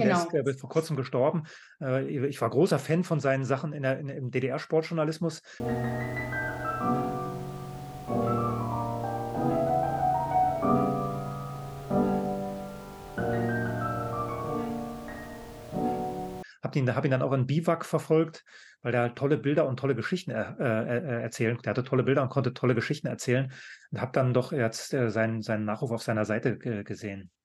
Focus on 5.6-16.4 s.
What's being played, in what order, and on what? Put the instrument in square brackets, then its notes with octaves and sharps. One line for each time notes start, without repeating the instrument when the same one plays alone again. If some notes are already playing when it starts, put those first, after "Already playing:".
Already playing: [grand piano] B2 A#3
A#6
A#6
B6
B6
G6
F#6
E6
C#3 F#3 B3 D6
A#2 G3 B3 C#6
E6
D6
C#6
B5
A#5
G5
C#3 E3 B3 G5
E5
F#5
G5
F#5
A#5
F#5
E5
C#3 G3 B3 D6
D3 G3 B3
A#2 F#3 A#3 F#6
A#6
G6
F#6
E6
E6
D6
C#6
D3 A#3
A#6
D3 F#3 B3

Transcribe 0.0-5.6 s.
Genau. Der ist äh, vor kurzem gestorben. Äh, ich war großer Fan von seinen Sachen in der, in, im DDR-Sportjournalismus.